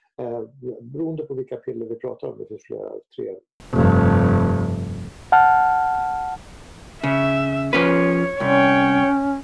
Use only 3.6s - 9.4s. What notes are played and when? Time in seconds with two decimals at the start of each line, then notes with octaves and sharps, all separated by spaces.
3.73 F1 G2
5.32 F#5 A5 F6
7.03 C#3 E5
7.73 F3 C#4 B4 C#5
8.40 C2 C#4 C#5 G5